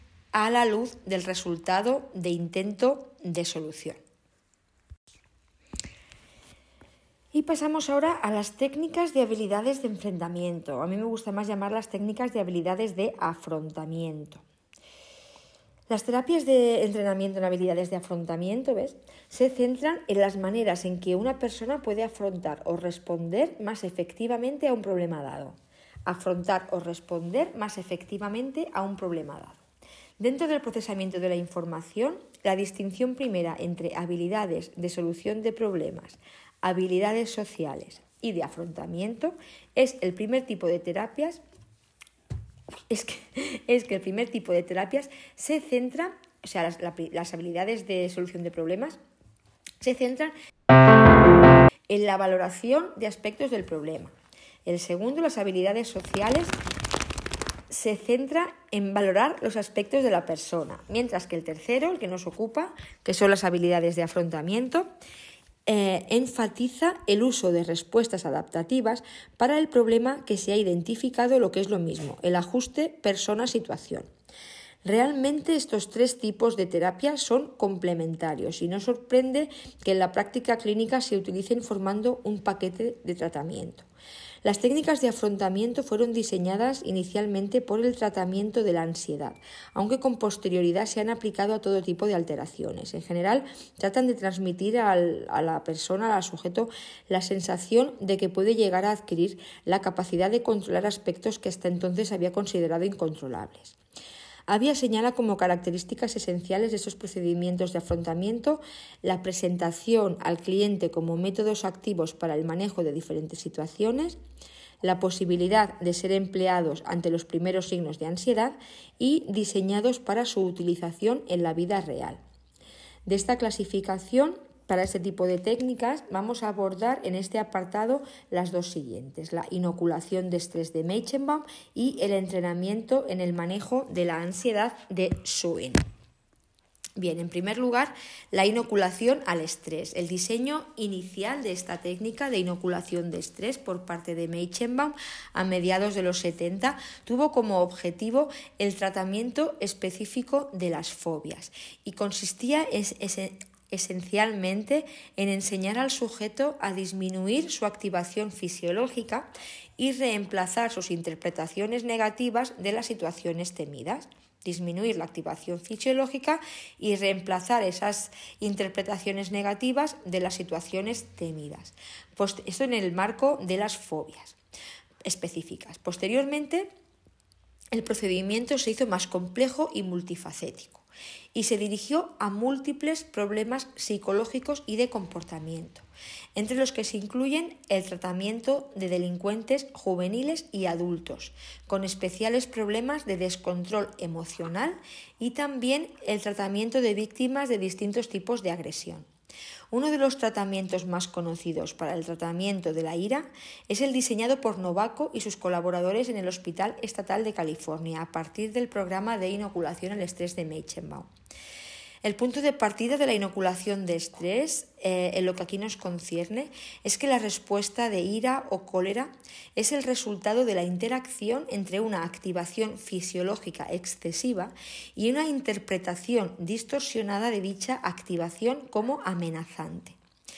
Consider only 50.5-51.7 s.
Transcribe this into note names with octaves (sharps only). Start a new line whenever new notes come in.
C3
A3
C#2
F3
C3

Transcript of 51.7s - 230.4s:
en la valoración de aspectos del problema. El segundo, las habilidades sociales, se centra en valorar los aspectos de la persona, mientras que el tercero, el que nos ocupa, que son las habilidades de afrontamiento, eh, enfatiza el uso de respuestas adaptativas para el problema que se ha identificado, lo que es lo mismo, el ajuste persona-situación. Realmente estos tres tipos de terapia son complementarios y no sorprende que en la práctica clínica se utilicen formando un paquete de tratamiento. Las técnicas de afrontamiento fueron diseñadas inicialmente por el tratamiento de la ansiedad, aunque con posterioridad se han aplicado a todo tipo de alteraciones. En general, tratan de transmitir a la persona, al sujeto, la sensación de que puede llegar a adquirir la capacidad de controlar aspectos que hasta entonces había considerado incontrolables. Había señala como características esenciales de esos procedimientos de afrontamiento la presentación al cliente como métodos activos para el manejo de diferentes situaciones, la posibilidad de ser empleados ante los primeros signos de ansiedad y diseñados para su utilización en la vida real. De esta clasificación para este tipo de técnicas vamos a abordar en este apartado las dos siguientes, la inoculación de estrés de Meichenbaum y el entrenamiento en el manejo de la ansiedad de Schuin. Bien, en primer lugar, la inoculación al estrés. El diseño inicial de esta técnica de inoculación de estrés por parte de Meichenbaum a mediados de los 70 tuvo como objetivo el tratamiento específico de las fobias y consistía en, esencialmente en enseñar al sujeto a disminuir su activación fisiológica y reemplazar sus interpretaciones negativas de las situaciones temidas disminuir la activación fisiológica y reemplazar esas interpretaciones negativas de las situaciones temidas. Esto en el marco de las fobias específicas. Posteriormente, el procedimiento se hizo más complejo y multifacético y se dirigió a múltiples problemas psicológicos y de comportamiento, entre los que se incluyen el tratamiento de delincuentes juveniles y adultos, con especiales problemas de descontrol emocional y también el tratamiento de víctimas de distintos tipos de agresión. Uno de los tratamientos más conocidos para el tratamiento de la ira es el diseñado por Novaco y sus colaboradores en el Hospital Estatal de California a partir del programa de inoculación al estrés de Meichenbaum. El punto de partida de la inoculación de estrés, eh, en lo que aquí nos concierne, es que la respuesta de ira o cólera es el resultado de la interacción entre una activación fisiológica excesiva y una interpretación distorsionada de dicha activación como amenazante.